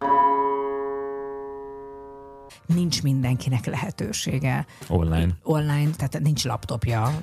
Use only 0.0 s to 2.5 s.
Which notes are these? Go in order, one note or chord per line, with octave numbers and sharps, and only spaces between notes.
C#3 B5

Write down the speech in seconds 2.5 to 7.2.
nincs mindenkinek lehetősége. Online. Online, tehát nincs laptopja.